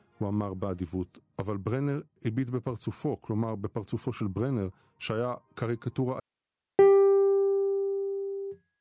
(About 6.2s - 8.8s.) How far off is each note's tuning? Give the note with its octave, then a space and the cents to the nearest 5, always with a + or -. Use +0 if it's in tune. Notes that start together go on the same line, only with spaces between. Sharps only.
G4 +10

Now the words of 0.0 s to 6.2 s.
הוא אמר באדיבות, אבל ברנר הביט בפרצופו, כלומר בפרצופו של ברנר, שהיה קריקטורה